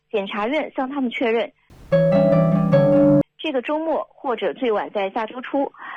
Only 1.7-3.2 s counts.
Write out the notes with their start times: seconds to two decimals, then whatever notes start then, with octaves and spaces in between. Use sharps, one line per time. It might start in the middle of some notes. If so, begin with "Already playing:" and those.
1.91 E3 C#5
2.11 G3 C#4 E5
2.32 E3 D5
2.51 G3 C#4
2.72 D3 C#5
2.92 A3 C#4